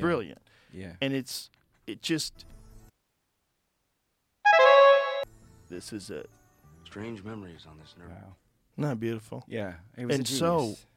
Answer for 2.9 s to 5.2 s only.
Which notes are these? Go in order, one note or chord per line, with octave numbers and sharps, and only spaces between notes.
G#5
E5
C5
C#5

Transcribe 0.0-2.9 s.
brilliant yeah. and it's it just